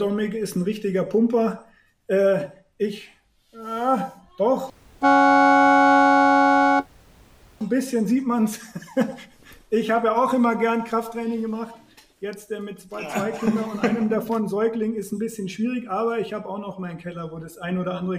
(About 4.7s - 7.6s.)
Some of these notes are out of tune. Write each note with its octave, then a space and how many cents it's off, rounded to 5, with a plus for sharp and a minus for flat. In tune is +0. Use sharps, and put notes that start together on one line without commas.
C#4 +0 F#5 +0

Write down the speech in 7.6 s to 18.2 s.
ein bisschen sieht man es. Ich habe ja auch immer gern Krafttraining gemacht. Jetzt äh, mit zwei, zwei Kindern und einem davon Säugling ist ein bisschen schwierig, aber ich habe auch noch meinen Keller, wo das ein oder andere